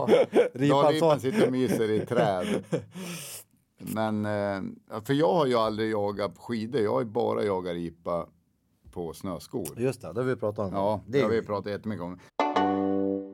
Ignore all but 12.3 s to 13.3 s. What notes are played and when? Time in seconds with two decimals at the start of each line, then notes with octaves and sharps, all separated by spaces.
12.40 D4 F#4
12.56 G2 D4 F#4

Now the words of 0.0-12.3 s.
Ja, så- sitter och myser i träd. Men, eh, för jag har ju aldrig jagat skidor. Jag har ju bara jagat ripa på snöskor. Just det, det har vi pratat om. Ja, det har vi pratat jättemycket om.